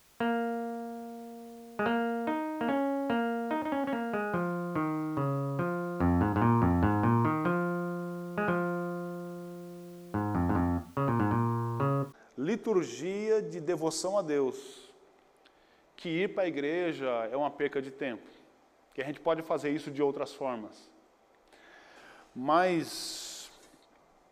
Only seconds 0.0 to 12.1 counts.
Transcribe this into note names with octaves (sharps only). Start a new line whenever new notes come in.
A#3
G#3
A#3
D#4
A#3
C#4
A#3
D#4
D#4
C#4
C#4
A#3
G#3
F3
D#3
C#3
F3
F2
G#2
G#2
A#2
F2
G#2
A#2
D#3
F3
G#3
F3
G#2
F2
G#2
F2
C#3
A#2
G#2
A#2
C#3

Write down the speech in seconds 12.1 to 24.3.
liturgia de devoção a Deus que ir para a igreja é uma perca de tempo que a gente pode fazer isso de outras formas. Mas